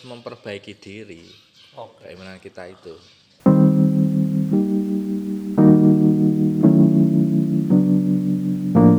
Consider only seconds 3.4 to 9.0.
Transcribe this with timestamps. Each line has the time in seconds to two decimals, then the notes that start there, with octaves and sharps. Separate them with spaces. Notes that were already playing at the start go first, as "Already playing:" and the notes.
3.46 D#3 G3 C4
4.52 G3 A#3 D#4 G4
5.58 D#3 G3 A#3 D#4 F#4
6.63 D#3 F#3 A3 C#4 E4
7.70 C#3 F#3 B3 D4
8.75 A2 F3 A#3 D4